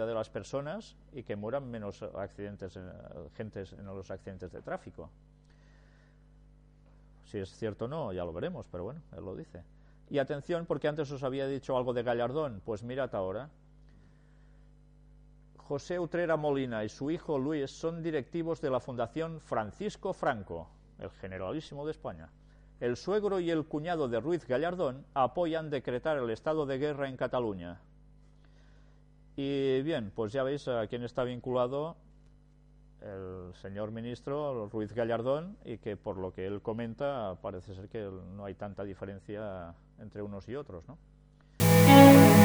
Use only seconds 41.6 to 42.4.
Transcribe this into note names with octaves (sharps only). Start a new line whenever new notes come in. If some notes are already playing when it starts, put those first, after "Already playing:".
Already playing: G#2 E3 G#3
C#4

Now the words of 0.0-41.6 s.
de las personas y que mueran menos accidentes, eh, gentes en los accidentes de tráfico. Si es cierto o no, ya lo veremos, pero bueno, él lo dice. Y atención, porque antes os había dicho algo de Gallardón, pues mirad ahora. José Utrera Molina y su hijo Luis son directivos de la Fundación Francisco Franco, el generalísimo de España. El suegro y el cuñado de Ruiz Gallardón apoyan decretar el estado de guerra en Cataluña. Y bien, pues ya veis a quién está vinculado el señor ministro Ruiz Gallardón y que por lo que él comenta parece ser que no hay tanta diferencia entre unos y otros, ¿no?